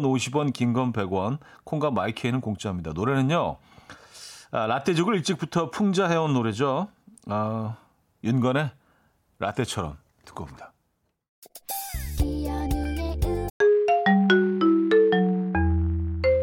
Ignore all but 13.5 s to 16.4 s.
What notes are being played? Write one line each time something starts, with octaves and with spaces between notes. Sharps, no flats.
G#4
F5
G3
F#4
E4
A4
F#3
E2
C5